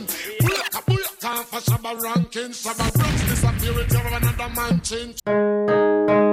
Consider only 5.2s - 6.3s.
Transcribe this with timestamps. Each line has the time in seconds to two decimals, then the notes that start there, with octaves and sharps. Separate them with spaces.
5.27 G#3
5.68 D#4 G#4
6.08 G#3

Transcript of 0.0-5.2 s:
Booyaka, for Shabba ranking. Shabba ranks disappear it of another man change.